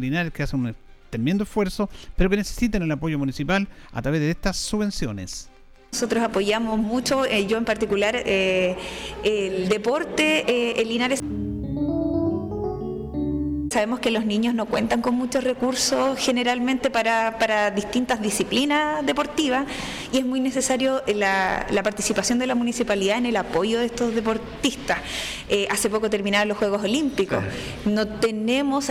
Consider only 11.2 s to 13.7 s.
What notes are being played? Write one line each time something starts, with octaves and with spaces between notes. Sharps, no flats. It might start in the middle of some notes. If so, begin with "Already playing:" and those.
Already playing: D2 A2 D4
G#3
B1
D3 C#4
D4
F#2
E4
F#2 D4
G#2 E4
F#4
G#3
A1 G#4
C#3 F#4
A3
D2
C#3 D4
D2